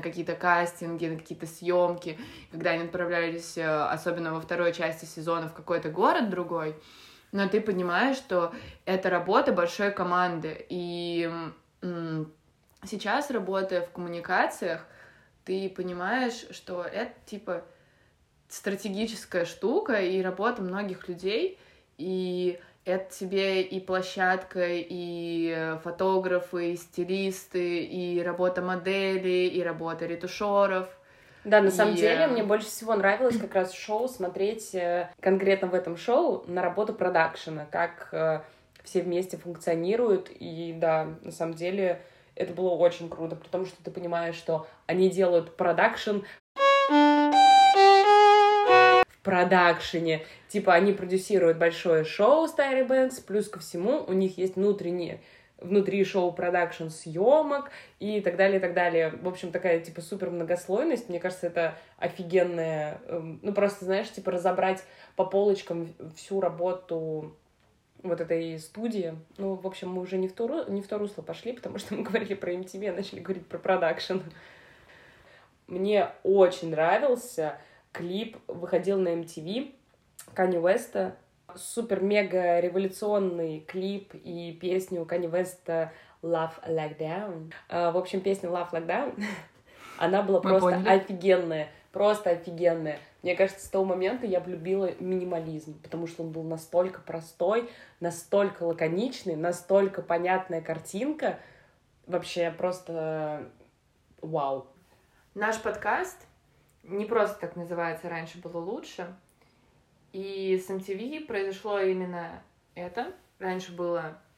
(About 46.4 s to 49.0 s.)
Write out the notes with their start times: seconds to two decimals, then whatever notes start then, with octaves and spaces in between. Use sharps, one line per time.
46.59 C#5
46.92 D4
47.33 G5
47.77 G4
48.06 G#4
48.65 F#4 B4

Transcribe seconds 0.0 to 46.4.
какие-то кастинги, на какие-то съемки, когда они отправлялись, э, особенно во второй части сезона, в какой-то город другой, но ты понимаешь, что это работа большой команды, и сейчас, работая в коммуникациях, ты понимаешь, что это, типа, стратегическая штука и работа многих людей, и это тебе и площадка, и фотографы, и стилисты, и работа моделей, и работа ретушеров. Да, на самом деле мне больше всего нравилось как раз шоу смотреть э, конкретно в этом шоу на работу продакшена, как э, все вместе функционируют, и да, на самом деле это было очень круто, потому что ты понимаешь, что они делают продакшн